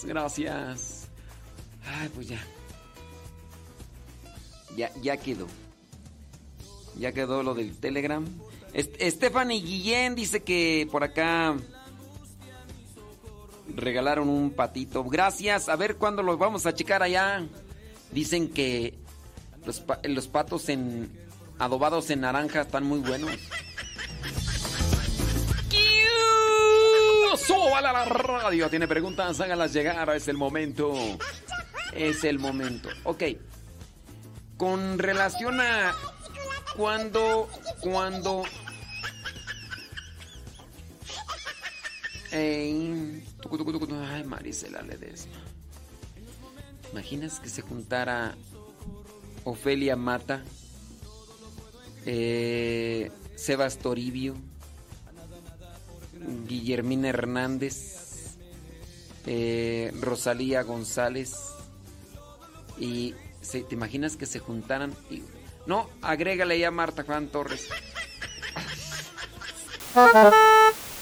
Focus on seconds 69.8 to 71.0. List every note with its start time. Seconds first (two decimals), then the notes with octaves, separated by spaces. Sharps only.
69.96 B3
70.05 A#4
70.14 A3
70.23 G#3
70.32 A4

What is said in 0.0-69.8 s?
Gracias. Ay, pues ya. Ya, ya quedó. Ya quedó lo del Telegram. Stephanie Guillén dice que por acá regalaron un patito. Gracias. A ver cuándo los vamos a checar allá. Dicen que los, los patos en adobados en naranja están muy buenos. ¡Súbale a la radio! Tiene preguntas, hágalas llegar. Es el momento. Es el momento. Ok. Con relación a cuando, cuando... Ey, ay, Marisela Ledesma. ¿Imaginas que se juntara Ofelia Mata, eh, Sebas Toribio, Guillermina Hernández, eh, Rosalía González y se- ¿te imaginas que se juntaran? Y- no, agrégale ya a Marta Juan Torres.